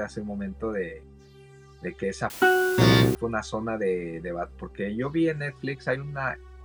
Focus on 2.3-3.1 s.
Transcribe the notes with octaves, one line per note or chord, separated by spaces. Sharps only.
F#4 F#6
C2 A#2 F3 F#3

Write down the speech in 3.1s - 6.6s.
fue una zona de debate, porque yo vi en Netflix, hay una